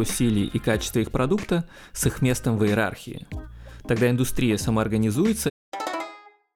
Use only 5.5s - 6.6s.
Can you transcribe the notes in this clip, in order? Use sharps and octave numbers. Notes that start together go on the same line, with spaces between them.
G3
A4
F#4
E4
G#4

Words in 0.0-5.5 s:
усилий и качества их продукта с их местом в иерархии. Тогда индустрия самоорганизуется